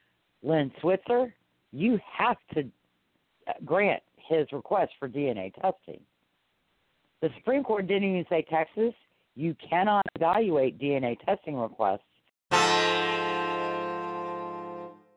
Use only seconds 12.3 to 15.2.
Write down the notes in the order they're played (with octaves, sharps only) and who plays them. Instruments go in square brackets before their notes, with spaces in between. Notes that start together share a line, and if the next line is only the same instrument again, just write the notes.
[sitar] G#2 F3 A4